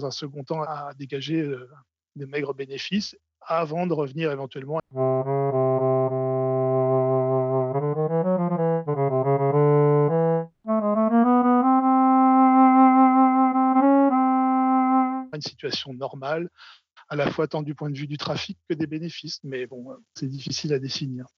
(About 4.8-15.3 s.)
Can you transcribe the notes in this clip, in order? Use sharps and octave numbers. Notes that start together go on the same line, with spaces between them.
C3
C#3
C3
C3
C3
C#3
D3
D#3
E3
F#3
F3
F3
E3
D3
C#3
C3
C#3
C#3
D3
E3
A3
G#3
A3
A#3
B3
B3
C4
C4
C4
C4
C#4
C4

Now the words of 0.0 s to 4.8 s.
un second temps à dégager des maigres bénéfices avant de revenir éventuellement